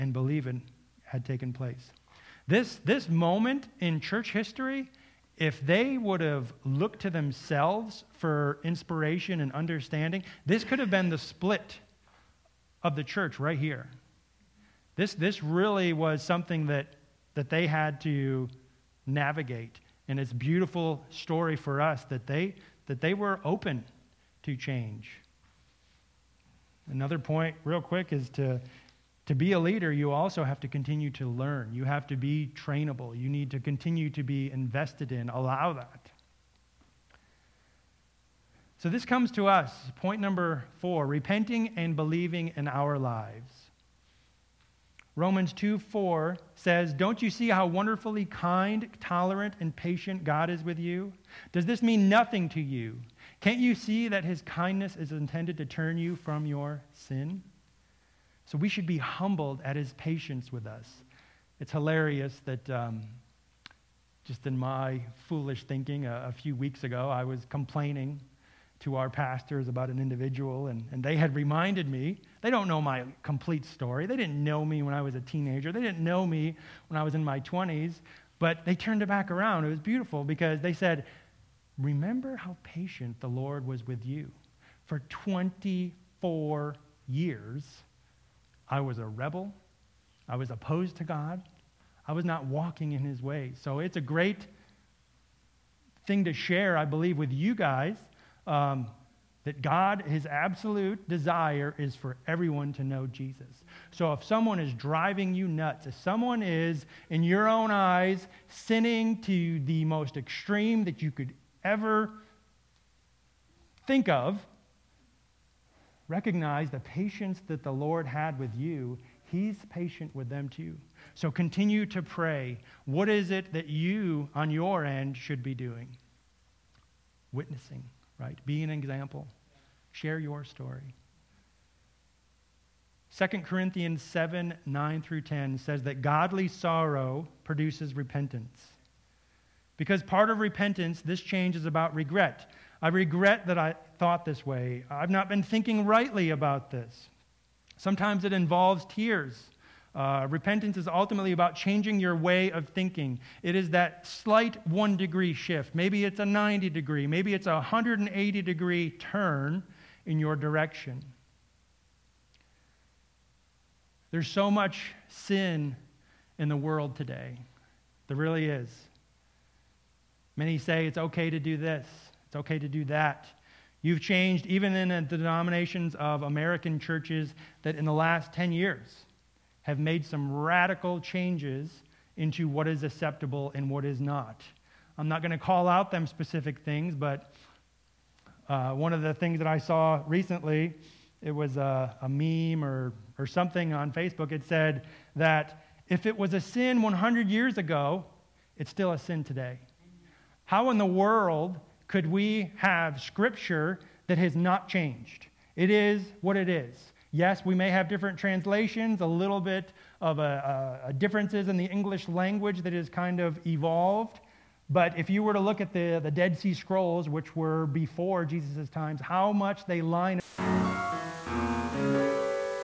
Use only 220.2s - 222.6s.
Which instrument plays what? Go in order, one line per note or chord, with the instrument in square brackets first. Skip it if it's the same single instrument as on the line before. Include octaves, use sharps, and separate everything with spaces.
[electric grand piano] B1 F#2 A2 F#3
F5 C#6 E6
E3
E2 A#2
C#3 G#3 C#4
G4 A4 B4 C#5